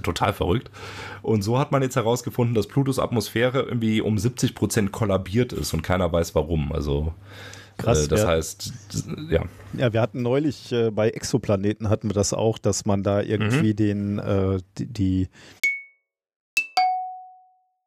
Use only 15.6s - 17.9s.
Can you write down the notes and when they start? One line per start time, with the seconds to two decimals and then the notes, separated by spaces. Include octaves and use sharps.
15.63 C#7
16.57 E7
16.77 F#5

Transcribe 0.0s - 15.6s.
Total verrückt. Und so hat man jetzt herausgefunden, dass Plutos Atmosphäre irgendwie um 70 Prozent kollabiert ist und keiner weiß warum. Also Krass, äh, das ja. heißt, ja. Ja, wir hatten neulich äh, bei Exoplaneten hatten wir das auch, dass man da irgendwie Mhm. den, äh, die, die